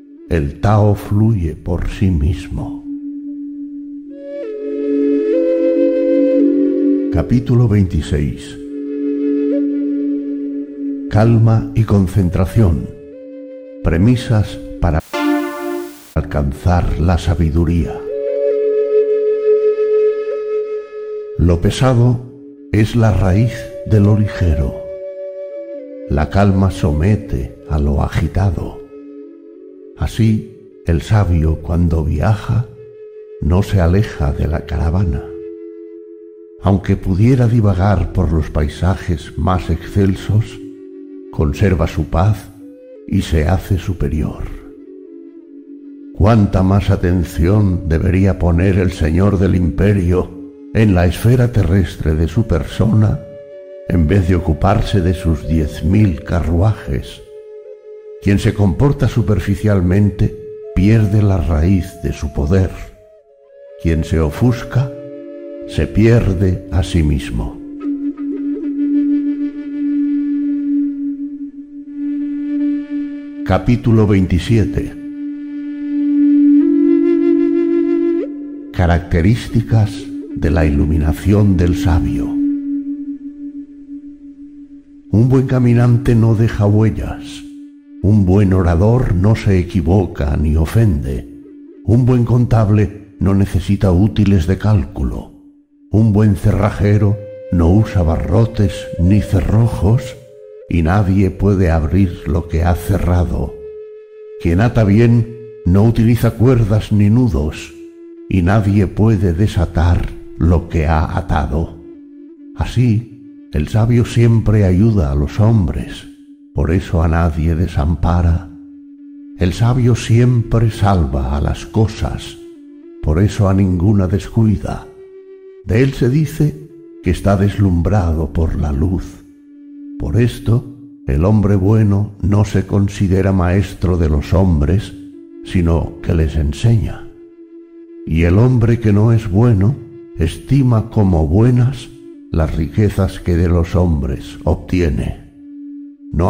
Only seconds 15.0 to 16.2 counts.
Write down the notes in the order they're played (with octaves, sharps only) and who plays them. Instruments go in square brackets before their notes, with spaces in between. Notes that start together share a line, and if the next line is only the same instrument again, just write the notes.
[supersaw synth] D4 F4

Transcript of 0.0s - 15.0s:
el Tao fluye por sí mismo. Capítulo 26 Calma y concentración Premisas para